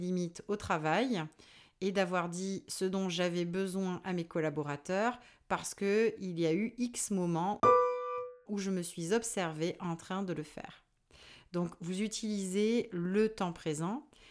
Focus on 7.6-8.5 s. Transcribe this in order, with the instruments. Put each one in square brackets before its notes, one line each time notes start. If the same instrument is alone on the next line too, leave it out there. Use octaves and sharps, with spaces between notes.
[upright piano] B4 D6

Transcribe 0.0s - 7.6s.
limites au travail et d'avoir dit ce dont j'avais besoin à mes collaborateurs parce que il y a eu X moments